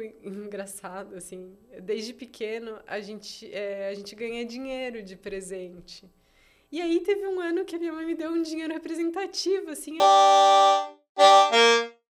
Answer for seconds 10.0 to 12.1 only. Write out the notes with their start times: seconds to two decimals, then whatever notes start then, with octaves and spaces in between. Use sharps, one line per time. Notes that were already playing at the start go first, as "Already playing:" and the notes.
Already playing: D4 G4
11.19 D4 G4
11.52 A#3